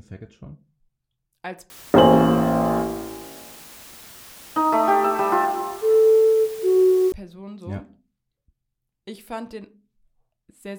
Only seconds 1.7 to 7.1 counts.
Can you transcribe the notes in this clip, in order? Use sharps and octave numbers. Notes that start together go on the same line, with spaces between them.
A1 A#3 C#4 C5 G#5 F#7
D#4
A3
G4
E5
G3
F4
A4
F#4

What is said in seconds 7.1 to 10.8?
Person so? Ja. Ich fand den sehr,